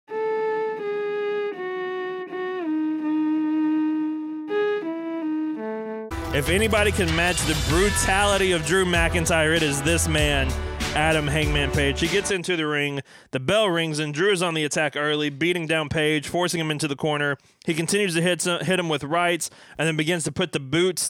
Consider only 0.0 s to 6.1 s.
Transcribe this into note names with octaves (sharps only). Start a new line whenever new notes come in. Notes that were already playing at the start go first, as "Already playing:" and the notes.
A4
G#4
F#4
F#4
D#4
D#4
G#4
E4
D#4
A3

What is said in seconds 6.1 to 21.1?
If anybody can match the brutality of Drew McIntyre, it is this man, Adam Hangman Page. He gets into the ring, the bell rings, and Drew is on the attack early, beating down Page, forcing him into the corner. He continues to hit, hit him with rights and then begins to put the boots